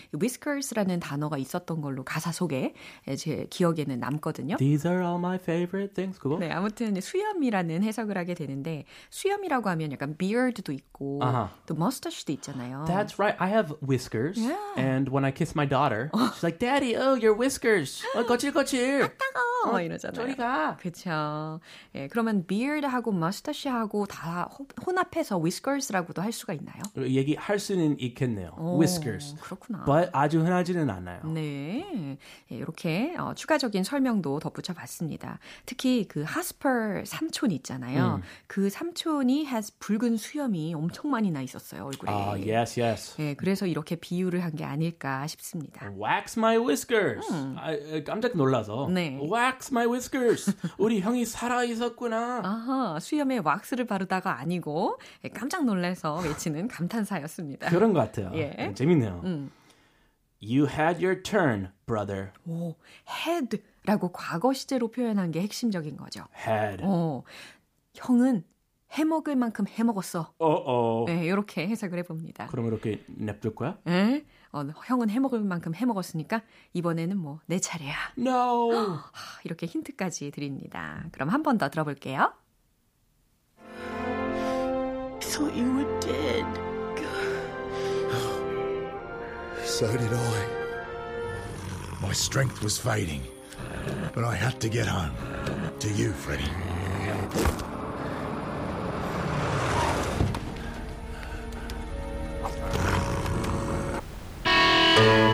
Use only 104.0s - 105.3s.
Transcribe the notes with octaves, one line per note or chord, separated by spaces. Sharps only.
E4 F#4
A2